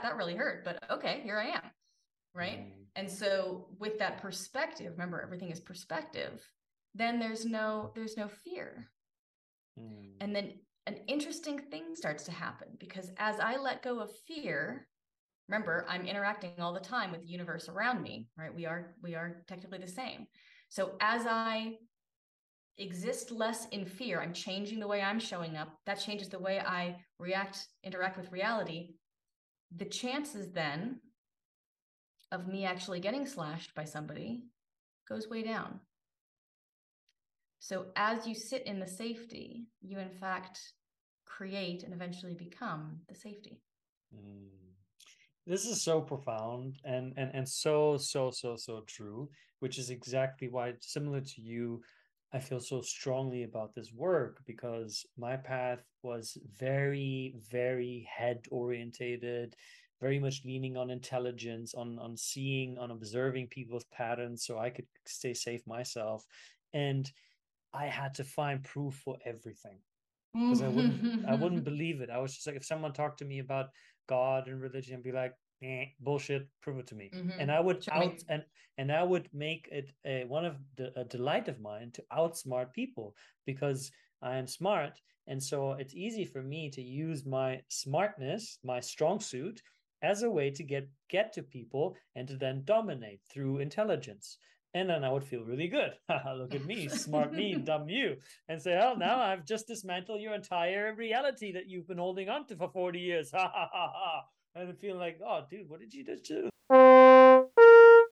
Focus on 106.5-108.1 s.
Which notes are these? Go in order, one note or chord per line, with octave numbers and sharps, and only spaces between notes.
C4
A#4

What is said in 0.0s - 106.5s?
That really hurt, but okay, here I am right? Mm. and so with that perspective remember everything is perspective then there's no there's no fear. Mm. and then an interesting thing starts to happen because as i let go of fear remember i'm interacting all the time with the universe around me right? We are we are technically the same. So as i exist less in fear i'm changing the way i'm showing up that changes the way i react interact with reality. The chances then of me actually getting slashed by somebody goes way down. So as you sit in the safety, you in fact create and eventually become the safety. Mm. This is so profound and and and so so so so true, which is exactly why similar to you I feel so strongly about this work because my path was very very head orientated very much leaning on intelligence, on on seeing, on observing people's patterns, so I could stay safe myself. And I had to find proof for everything because I wouldn't I wouldn't believe it. I was just like, if someone talked to me about God and religion, I'd be like, eh, bullshit, prove it to me. Mm-hmm. And I would out and and I would make it a, one of the a delight of mine to outsmart people because I am smart, and so it's easy for me to use my smartness, my strong suit, as a way to get get to people and to then dominate through intelligence and then I would feel really good. Look at me, smart me, dumb you, and say, "Oh, now I've just dismantled your entire reality that you've been holding on to for forty years." Ha ha ha ha! And feel like, "Oh, dude, what did you just do?